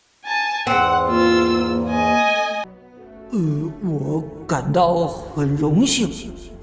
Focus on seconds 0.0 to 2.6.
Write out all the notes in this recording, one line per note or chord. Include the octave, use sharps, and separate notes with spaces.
G#5 A5
E2 G#2 C4 G#4 F#5
A#3 F4 E6
D#5 G#5
A3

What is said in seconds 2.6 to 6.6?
？”“呃，我感到很荣幸，